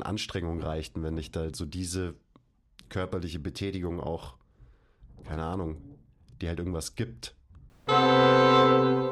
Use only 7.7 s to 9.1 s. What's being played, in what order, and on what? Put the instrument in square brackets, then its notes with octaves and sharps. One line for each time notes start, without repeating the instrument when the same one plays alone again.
[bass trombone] C3 [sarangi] B3 [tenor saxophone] A4 [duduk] C5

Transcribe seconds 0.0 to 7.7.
Anstrengung reicht und wenn dich da so diese körperliche Betätigung auch, keine Ahnung, die halt irgendwas gibt,